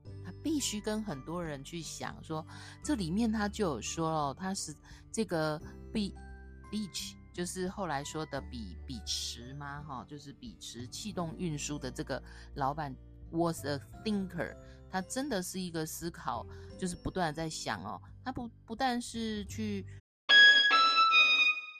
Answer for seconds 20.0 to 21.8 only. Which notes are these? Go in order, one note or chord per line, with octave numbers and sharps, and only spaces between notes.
G#6
E6
D#6